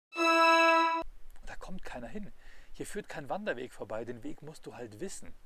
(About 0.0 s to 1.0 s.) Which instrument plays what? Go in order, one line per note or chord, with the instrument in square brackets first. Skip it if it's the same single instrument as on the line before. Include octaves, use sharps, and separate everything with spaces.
[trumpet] E4 [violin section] E6